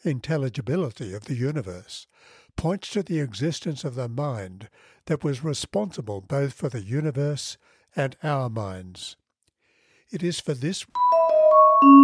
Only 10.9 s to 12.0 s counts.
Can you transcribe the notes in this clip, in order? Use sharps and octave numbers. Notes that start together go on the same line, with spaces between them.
B5
E5
D#5
C#6
C#4